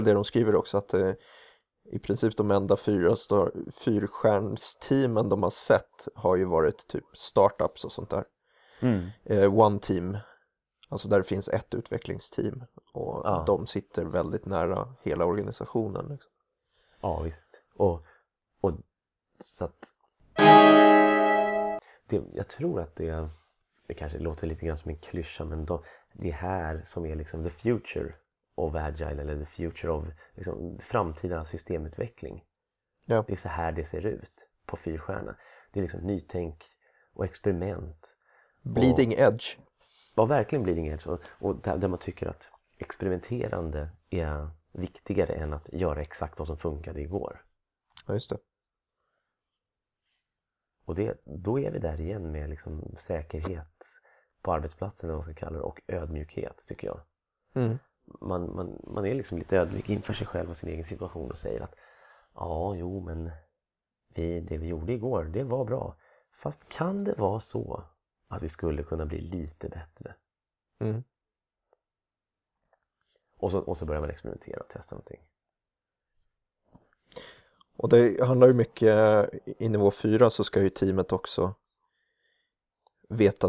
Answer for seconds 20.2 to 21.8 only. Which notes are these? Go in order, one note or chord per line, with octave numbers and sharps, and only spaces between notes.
G#3 C#4 D#4 G4 G#4 E5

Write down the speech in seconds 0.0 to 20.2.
det de skriver också att eh, i princip de enda fyra fyrstjärnsteamen de har sett har ju varit typ startups och sånt där. Eh, one team, alltså där det finns ett utvecklingsteam och Ja. de sitter väldigt nära hela organisationen. Liksom. Ja visst. Och, och så att